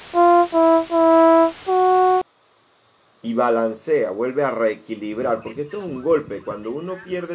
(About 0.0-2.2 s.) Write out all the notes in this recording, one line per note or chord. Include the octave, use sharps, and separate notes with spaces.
F4
E4
E4
F#4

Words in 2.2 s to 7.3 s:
Y balancea, vuelve a reequilibrar, porque esto es un golpe. Cuando uno pierde